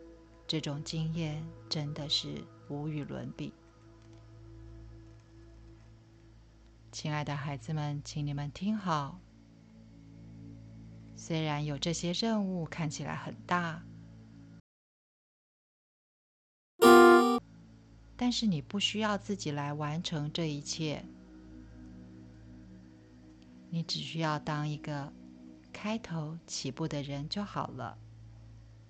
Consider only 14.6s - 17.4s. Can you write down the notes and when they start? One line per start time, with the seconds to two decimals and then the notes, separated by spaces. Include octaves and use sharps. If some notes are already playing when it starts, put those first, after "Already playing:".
16.82 B3 F4 G4 A#4